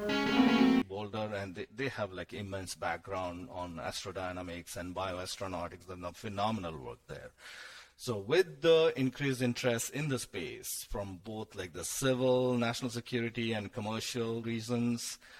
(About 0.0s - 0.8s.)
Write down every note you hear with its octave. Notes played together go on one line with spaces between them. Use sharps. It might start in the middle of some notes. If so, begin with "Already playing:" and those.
Already playing: G#3
C#4
A3 C#4
B3
A#3 C4
A3 C#4
F#3 C4